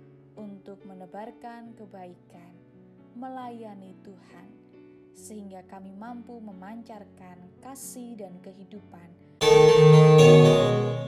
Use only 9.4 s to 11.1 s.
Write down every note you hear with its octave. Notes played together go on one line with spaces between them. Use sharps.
D#3 A3 A4
D#3
D#3
B2 C#4 C#5
G#3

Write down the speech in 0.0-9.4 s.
untuk menebarkan kebaikan, melayani Tuhan, sehingga kami mampu memancarkan kasih dan kehidupan